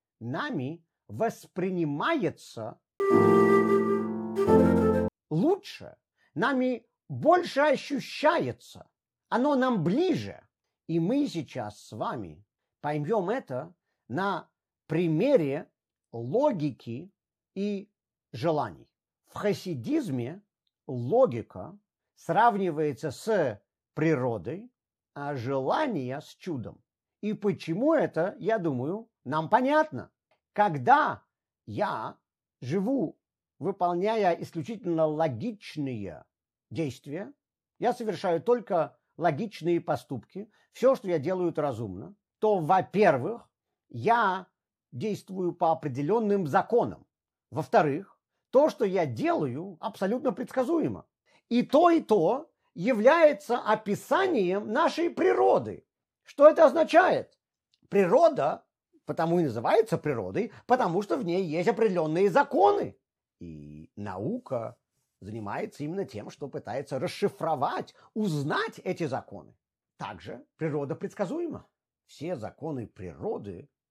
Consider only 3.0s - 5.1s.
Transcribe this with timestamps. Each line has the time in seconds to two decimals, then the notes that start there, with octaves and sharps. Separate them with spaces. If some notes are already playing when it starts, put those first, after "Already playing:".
Already playing: G4
3.10 A2 F3 A#3
4.37 G4
4.46 F2 E3 A3 C4 A4
4.58 C5
4.63 A#4
4.76 A#4
4.81 A4
4.93 C5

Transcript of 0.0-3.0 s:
нами воспринимается